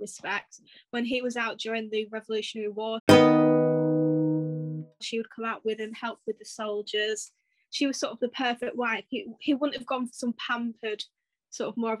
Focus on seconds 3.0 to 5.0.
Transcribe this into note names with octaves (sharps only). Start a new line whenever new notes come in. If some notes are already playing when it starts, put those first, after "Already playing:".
D#3 B3 D#4 B4 D#5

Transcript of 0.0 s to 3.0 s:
respect. When he was out during the Revolutionary War,